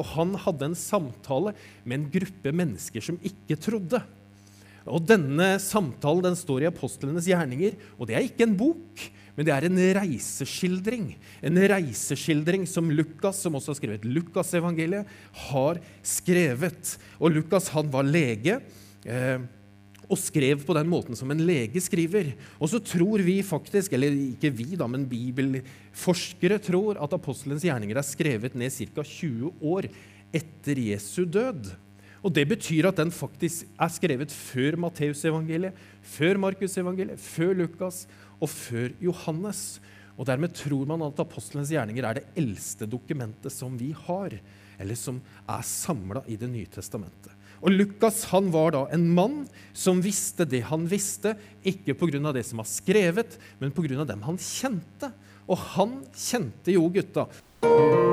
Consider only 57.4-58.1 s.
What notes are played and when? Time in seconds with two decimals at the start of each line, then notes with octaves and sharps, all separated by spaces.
57.63 D#2 A#4
57.78 D3
57.92 F3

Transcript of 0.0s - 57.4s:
og Han hadde en samtale med en gruppe mennesker som ikke trodde. Og Denne samtalen den står i apostlenes gjerninger, og det er ikke en bok, men det er en reiseskildring. En reiseskildring som Lukas, som også har skrevet Lukasevangeliet, har skrevet. Og Lukas han var lege. Eh, og skrev på den måten som en lege skriver. Og så tror vi faktisk, eller ikke vi, da, men bibelforskere tror at apostelens gjerninger er skrevet ned ca. 20 år etter Jesu død. Og Det betyr at den faktisk er skrevet før Matteusevangeliet, før Markusevangeliet, før Lukas og før Johannes. Og Dermed tror man at apostlenes gjerninger er det eldste dokumentet som vi har, eller som er samla i Det nye testamentet. Og Lukas han var da en mann som visste det han visste, ikke pga. det som var skrevet, men pga. dem han kjente. Og han kjente jo gutta.